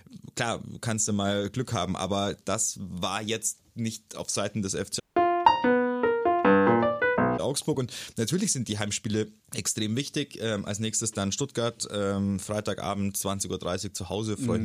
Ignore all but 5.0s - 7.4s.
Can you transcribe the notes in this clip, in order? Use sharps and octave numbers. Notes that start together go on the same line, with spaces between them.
F4
A#5
B3
A#4
F4
G2
A#2
D5
B4
B1